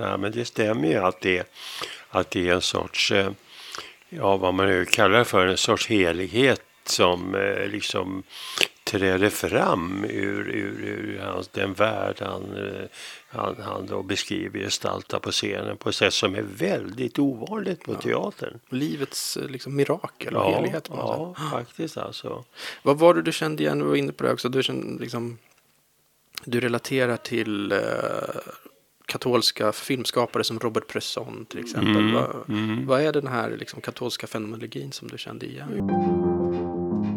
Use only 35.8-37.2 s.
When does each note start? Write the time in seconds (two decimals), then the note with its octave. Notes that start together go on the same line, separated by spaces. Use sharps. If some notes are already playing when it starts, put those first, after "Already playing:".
Already playing: G2
35.89 F3 G5
36.06 F2
36.23 F2
36.40 F3
36.57 F2
36.74 F2
36.91 G#2